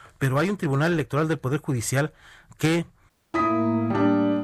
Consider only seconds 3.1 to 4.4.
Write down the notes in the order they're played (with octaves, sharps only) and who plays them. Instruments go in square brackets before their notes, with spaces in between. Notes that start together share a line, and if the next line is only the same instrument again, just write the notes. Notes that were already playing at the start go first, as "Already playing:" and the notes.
[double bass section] A2 A#3 [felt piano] E4 D#6 B6
[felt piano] G3 D4